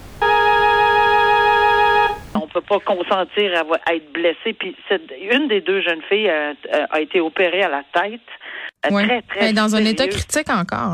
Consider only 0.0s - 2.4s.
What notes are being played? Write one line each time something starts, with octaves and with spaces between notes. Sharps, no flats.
G#4 A#4 G#5